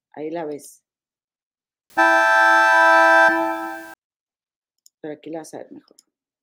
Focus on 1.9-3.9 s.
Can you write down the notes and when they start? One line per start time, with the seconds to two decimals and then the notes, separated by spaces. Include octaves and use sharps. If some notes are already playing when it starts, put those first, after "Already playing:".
1.98 E4 G5 A5